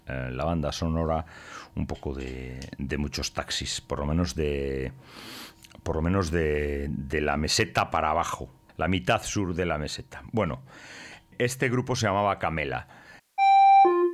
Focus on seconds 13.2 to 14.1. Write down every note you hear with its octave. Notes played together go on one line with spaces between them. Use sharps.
G5
F4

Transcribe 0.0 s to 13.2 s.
eh, la banda sonora un poco de, de muchos taxis, por lo menos de por lo menos de, de la meseta para abajo, la mitad sur de la meseta. Bueno, este grupo se llamaba Camela.